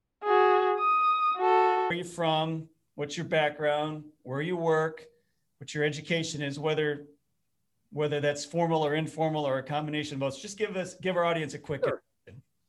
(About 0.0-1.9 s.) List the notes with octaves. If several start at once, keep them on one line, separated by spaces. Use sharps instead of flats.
F#4 G#4
D#6
F#4 A4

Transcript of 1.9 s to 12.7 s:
are you from? What's your background? Where you work? What your education is? Whether whether that's formal or informal or a combination of both. Just give us give our audience a quick. Sure.